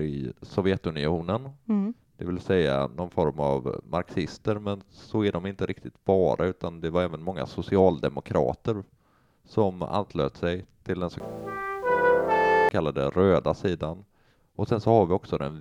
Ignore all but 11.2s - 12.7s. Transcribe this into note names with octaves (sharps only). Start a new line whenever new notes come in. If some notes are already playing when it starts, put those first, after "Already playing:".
Already playing: A2 E3 G3
G4
F2 C3 E3 G3 B4
A4